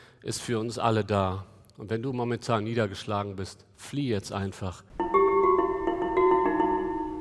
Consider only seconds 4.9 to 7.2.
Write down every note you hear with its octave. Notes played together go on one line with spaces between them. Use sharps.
E4
G4
G4
F#4
E4
E4
E4
F#4
E4
D#4
E4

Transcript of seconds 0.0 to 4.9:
ist für uns alle da. Und wenn du momentan niedergeschlagen bist, flieh jetzt einfach